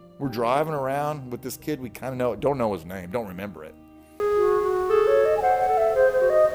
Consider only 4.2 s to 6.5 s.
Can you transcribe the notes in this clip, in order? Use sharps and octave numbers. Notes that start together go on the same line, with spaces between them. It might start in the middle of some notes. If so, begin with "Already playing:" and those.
Already playing: G#4
F#4
F#4
G#4 A4
C#5
D#5
G#5
C5 F#5
F#5
A4
E5
G#4 C5
C5
F#4
D#5